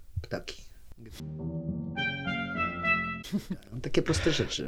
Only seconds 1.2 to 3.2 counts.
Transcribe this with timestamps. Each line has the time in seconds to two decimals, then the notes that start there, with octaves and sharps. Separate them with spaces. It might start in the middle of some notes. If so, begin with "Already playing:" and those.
Already playing: D#2 G3
1.39 E2
1.68 F#1
1.97 C#3 G5
2.26 F#1 F5
2.55 F2 E5
2.84 F1 E5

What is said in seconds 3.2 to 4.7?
Takie proste rzeczy.